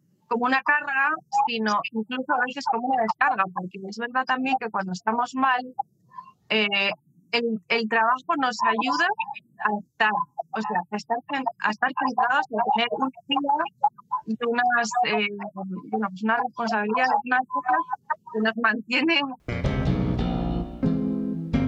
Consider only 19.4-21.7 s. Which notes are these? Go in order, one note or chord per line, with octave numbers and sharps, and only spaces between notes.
F2 A#2
E1 C#2 G#2 C3
F1 B1 G#2 C#3
D#1 A#1 D#2 C3
E3 G#3 C4
G1 F#2 A#3 C4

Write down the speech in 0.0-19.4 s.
como una carga, sino incluso a veces como una descarga, porque es verdad también que cuando estamos mal, eh, el, el, trabajo nos ayuda a estar, o sea, a estar, a estar centrados, a tener un día de unas, eh, bueno, pues unas responsabilidades, unas cosas que nos mantienen,